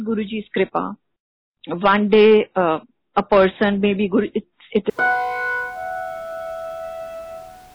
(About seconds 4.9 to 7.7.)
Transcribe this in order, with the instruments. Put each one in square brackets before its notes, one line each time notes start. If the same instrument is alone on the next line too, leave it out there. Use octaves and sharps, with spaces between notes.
[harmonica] B4 B5 C6 [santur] F#5
[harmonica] E5